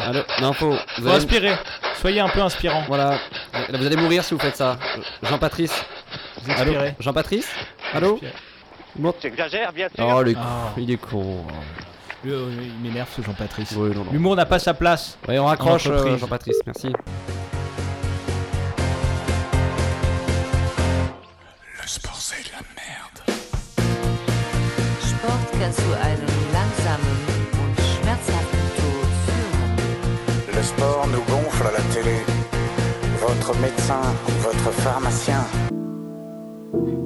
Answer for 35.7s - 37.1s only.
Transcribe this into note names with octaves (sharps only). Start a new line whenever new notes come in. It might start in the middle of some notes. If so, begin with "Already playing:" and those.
Already playing: E3 A3 D4
E2 C3 F3 A#3 E4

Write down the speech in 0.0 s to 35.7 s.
Allô Non, faut. Vous Faut allez- inspirer. Soyez un peu inspirant. Voilà, Là, vous allez mourir si vous faites ça. Jean-Patrice Vous Allô expirez. Jean-Patrice Allô. Bon. J'exagère, bien sûr. Oh, il est, con. Ah. il est con. Le- euh, il m'énerve ce Jean-Patrice. Oui, non, non. L'humour n'a pas sa place. Ouais, on raccroche, En entreprise. euh, Jean-Patrice, merci. Le sport, c'est de la merde. Sport kann zu einem langsamen und schmerzhaften Tod führen. Le sport nous gonfle à la télé. Votre médecin ou votre pharmacien